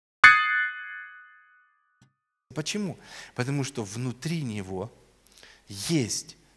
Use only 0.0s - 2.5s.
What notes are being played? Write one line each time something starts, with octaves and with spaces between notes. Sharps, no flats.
D#6 F#6 G#6 A6 C7 C#7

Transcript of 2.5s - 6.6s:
Почему? Потому что внутри него есть